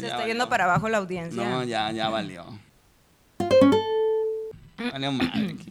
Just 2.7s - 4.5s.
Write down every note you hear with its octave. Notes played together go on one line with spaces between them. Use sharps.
F4
C5
C#4
A4